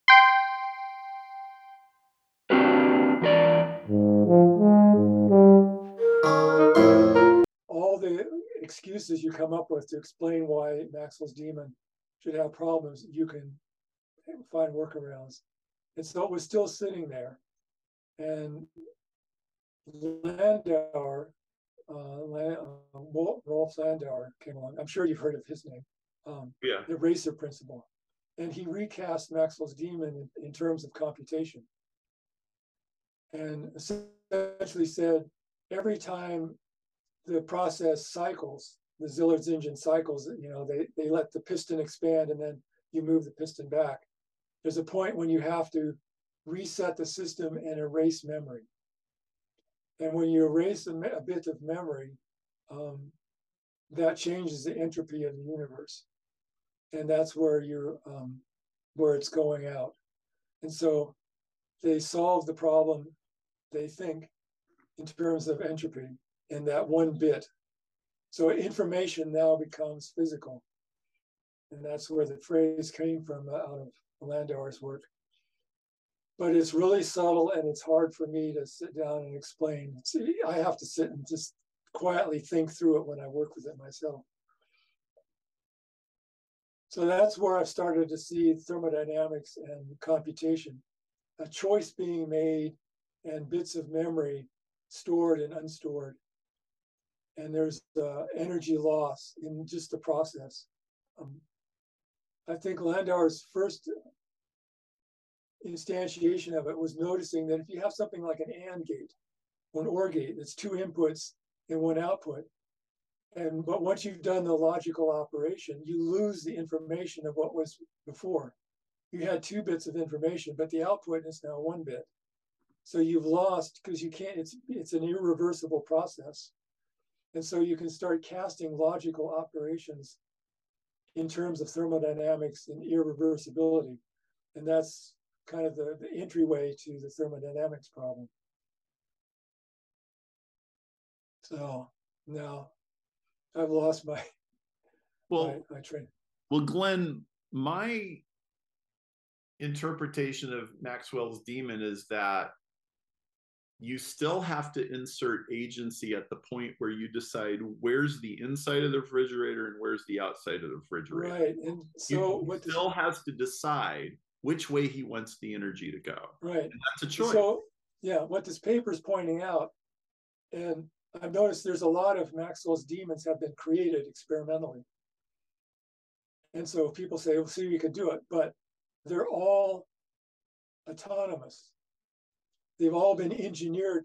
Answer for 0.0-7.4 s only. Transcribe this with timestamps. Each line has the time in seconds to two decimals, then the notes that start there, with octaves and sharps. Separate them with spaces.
0.08 G5 C6
2.50 C4 D4 F#4 G4 A#4 B4
3.22 E2 A#4 D5
3.88 G#2
4.26 F3
4.58 G#3
4.96 G#2
5.30 G3
5.99 A#4
6.23 D#3 C#4
6.57 D#4
6.75 F2 A2 E4 C6
7.15 F4 A#4